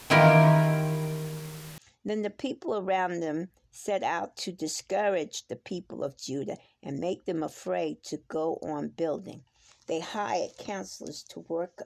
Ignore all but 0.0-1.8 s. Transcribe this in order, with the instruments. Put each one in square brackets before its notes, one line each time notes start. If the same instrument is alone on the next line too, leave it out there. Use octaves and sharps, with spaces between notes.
[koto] D#3 E3 E4 F4 G4 A#4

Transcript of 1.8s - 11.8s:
Then the people around them set out to discourage the people of Judah and make them afraid to go on building. They hired counselors to work.